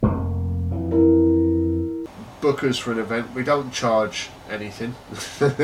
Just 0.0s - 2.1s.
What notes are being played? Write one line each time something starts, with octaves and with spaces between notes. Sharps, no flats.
F1 F2 A#3
F2 E3
E4 A#4